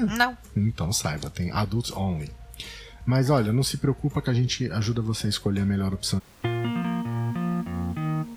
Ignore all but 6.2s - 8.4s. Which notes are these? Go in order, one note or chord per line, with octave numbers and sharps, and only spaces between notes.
A#2 F4
A#3
F3
A#3
A#2
F3
F2
D#3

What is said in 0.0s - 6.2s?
Não. Então saiba, tem adults only. Mas olha, não se preocupa que a gente ajuda você a escolher a melhor opção